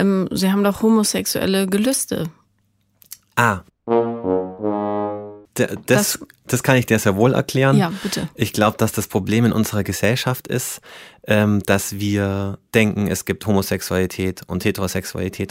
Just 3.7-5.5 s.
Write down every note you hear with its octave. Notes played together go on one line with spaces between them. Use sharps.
A#2
F#2
G#2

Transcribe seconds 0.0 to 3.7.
ähm, sie haben doch homosexuelle Gelüste. Ah,